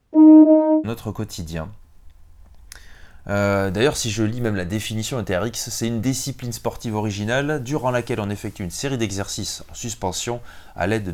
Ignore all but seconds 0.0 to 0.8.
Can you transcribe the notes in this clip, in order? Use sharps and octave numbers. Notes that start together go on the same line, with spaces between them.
D#4
D#4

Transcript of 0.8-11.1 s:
notre quotidien. Euh, D'ailleurs, si je lis même la définition TRX, c'est une discipline sportive originale durant laquelle on effectue une série d'exercices en suspension à l'aide